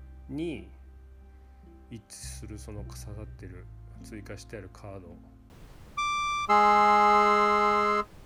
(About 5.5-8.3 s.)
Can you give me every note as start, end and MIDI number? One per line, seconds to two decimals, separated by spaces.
5.98 6.45 86
6.49 8.00 56
6.49 8.00 68
6.49 8.00 84
6.49 8.00 88